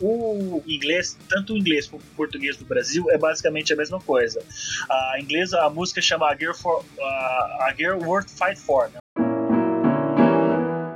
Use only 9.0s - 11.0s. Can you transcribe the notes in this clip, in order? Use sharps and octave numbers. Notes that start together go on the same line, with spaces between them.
A#2 A#3 C#4 E4
A#2 F#3 A#3 E4
D3 A#3 C#4 E4
E3 G3 A#3 C#4 E4
E3 B3 E4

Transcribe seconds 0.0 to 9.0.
O inglês, tanto o inglês como o português do Brasil, é basicamente a mesma coisa. A inglesa, a música chama A Girl, for, a a Girl Worth Fight For, né?